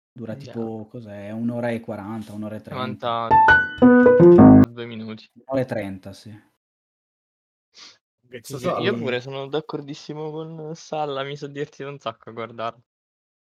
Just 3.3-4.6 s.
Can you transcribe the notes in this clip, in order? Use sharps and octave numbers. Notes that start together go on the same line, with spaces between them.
A5
F#6
B3
B4
F3
G#1